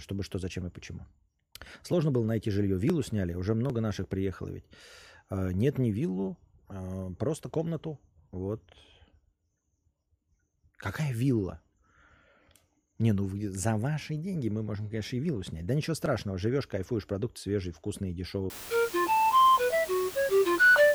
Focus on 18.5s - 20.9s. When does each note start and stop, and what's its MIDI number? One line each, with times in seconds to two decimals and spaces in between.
18.71 18.85 70
18.93 19.04 65
19.08 19.32 81
19.32 19.57 84
19.59 19.70 71
19.71 19.84 76
19.88 20.07 66
20.15 20.27 73
20.30 20.41 67
20.45 20.55 65
20.59 20.77 90
20.77 20.91 74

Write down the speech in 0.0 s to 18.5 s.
Чтобы что, зачем и почему. Сложно было найти жилье. Виллу сняли, уже много наших приехало ведь. Э, нет, не виллу, а просто комнату. Вот. Какая вилла? Не, ну за ваши деньги мы можем, конечно, и виллу снять. Да ничего страшного, живешь, кайфуешь, продукты свежие, вкусные, дешевые.